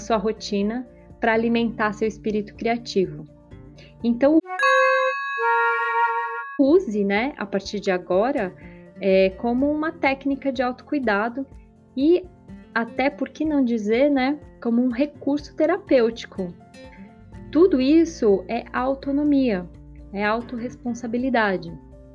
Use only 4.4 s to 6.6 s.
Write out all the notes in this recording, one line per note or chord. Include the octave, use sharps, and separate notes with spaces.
F#4
C5 C#6 G#6
A#4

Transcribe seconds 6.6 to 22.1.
use, né, a partir de agora, é, como uma técnica de autocuidado e até por que não dizer, né, como um recurso terapêutico. Tudo isso é autonomia, é autorresponsabilidade.